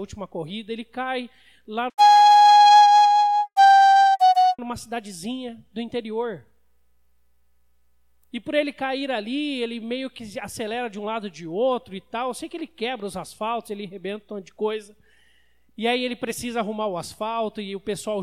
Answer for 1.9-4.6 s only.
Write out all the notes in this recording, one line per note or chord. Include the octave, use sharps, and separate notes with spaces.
G#5
G5
F#5
F#5